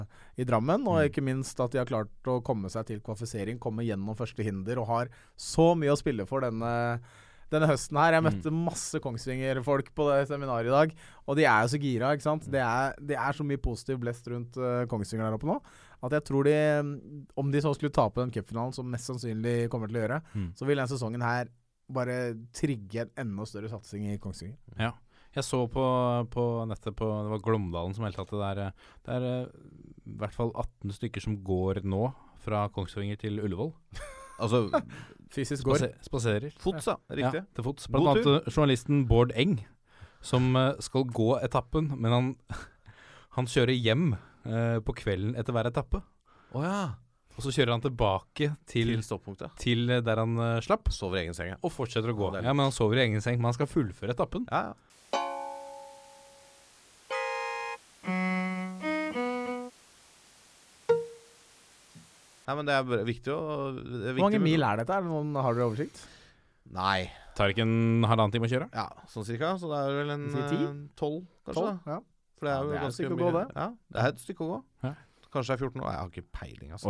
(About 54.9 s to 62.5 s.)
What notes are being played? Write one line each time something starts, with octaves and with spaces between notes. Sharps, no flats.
C#4 F4 C#5 G#5 A5
A#4 C5 G#5 C6 D#6 B6
F#3
D#4
B3
A#4